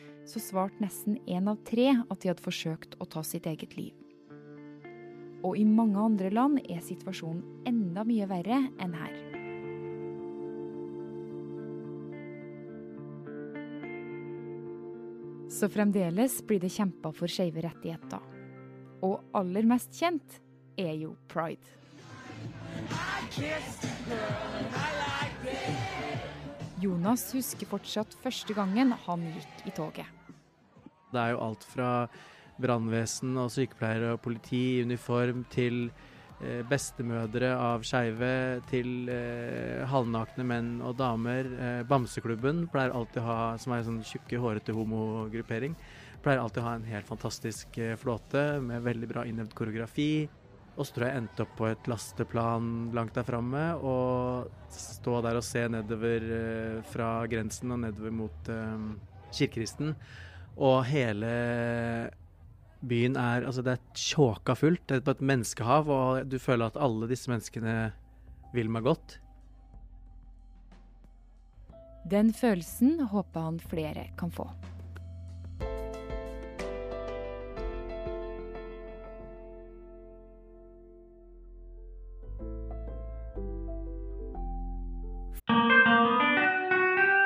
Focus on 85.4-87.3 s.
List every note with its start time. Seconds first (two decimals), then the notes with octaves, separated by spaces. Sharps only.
85.49 A#3
85.70 C5
85.86 A#3
86.05 B3
86.20 D4
86.37 F#4
86.71 F#4
86.97 G4